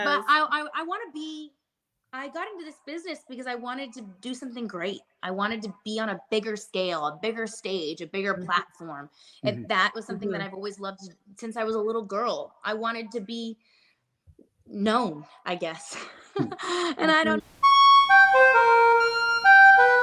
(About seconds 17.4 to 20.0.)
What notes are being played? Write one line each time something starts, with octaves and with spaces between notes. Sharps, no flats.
C#6
G5
C5
A#4
F6
G5
B4